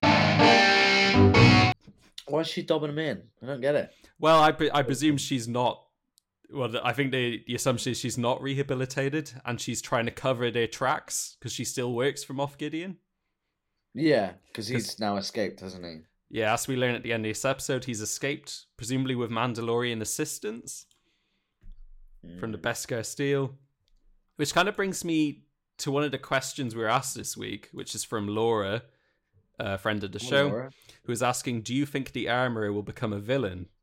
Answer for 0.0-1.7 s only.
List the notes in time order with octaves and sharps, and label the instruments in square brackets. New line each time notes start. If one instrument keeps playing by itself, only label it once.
[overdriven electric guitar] D#2 G#2 [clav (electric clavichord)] D4 E5
[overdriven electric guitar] C2 G3 [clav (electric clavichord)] G#3 A#3 D4
[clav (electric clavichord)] G2 B3
[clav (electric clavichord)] B1 G#2 A#4 [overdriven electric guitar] C#4 F#4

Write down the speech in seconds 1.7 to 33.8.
Why is she dobbing him in? I don't get it. Well, I pre- I presume she's not. Well, I think the the assumption is she's not rehabilitated, and she's trying to cover their tracks because she still works for Moff Gideon. Yeah, because he's now escaped, hasn't he? Yeah, as we learn at the end of this episode, he's escaped, presumably with Mandalorian assistance from the Mm. Beskar Steel, which kind of brings me to one of the questions we were asked this week, which is from Laura, a friend of the show. Laura. who is asking, "Do you think the armorer will become a villain?"